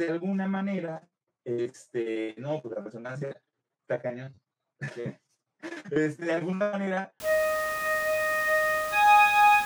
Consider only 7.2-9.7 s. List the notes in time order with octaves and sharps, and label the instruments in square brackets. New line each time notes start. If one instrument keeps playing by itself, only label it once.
[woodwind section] D#5
[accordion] G#5 D#6